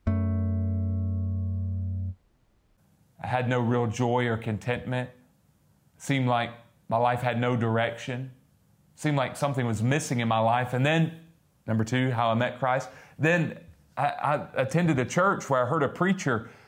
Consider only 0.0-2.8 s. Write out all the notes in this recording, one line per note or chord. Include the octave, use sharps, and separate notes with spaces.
F#2 A3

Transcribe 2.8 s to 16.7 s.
I had no real joy or contentment. It seemed like my life had no direction. It seemed like something was missing in my life. And then, number two, how I met Christ. Then I, I attended a church where I heard a preacher